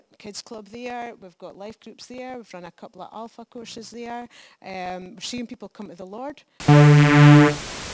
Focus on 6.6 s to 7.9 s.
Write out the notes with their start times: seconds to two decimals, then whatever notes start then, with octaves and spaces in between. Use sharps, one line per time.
6.68 D3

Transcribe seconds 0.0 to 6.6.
kids club there. We've got life groups there. We've run a couple of alpha courses there. Um, we're seeing people come to the Lord,